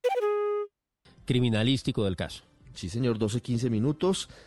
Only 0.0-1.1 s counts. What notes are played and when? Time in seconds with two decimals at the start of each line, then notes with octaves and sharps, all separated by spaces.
0.04 B4
0.10 G5
0.16 B4
0.21 G#4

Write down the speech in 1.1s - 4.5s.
criminalístico del caso. Sí, señor, 12, 15 minutos.